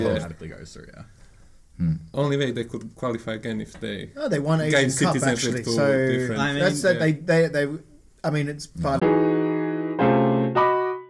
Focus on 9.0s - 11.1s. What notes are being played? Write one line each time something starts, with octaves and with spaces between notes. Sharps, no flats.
E3 D#4 F#4 G#4
C3 A3 C#4 F4 G#4 C5
F#4 D#5 B5 D6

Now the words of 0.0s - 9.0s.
the yeah. host. automatically goes through yeah Only way they could qualify again if they Oh, they won gain Asian Cup citizenship actually. to So different. I mean, that's that yeah. they, they they. I mean, it's part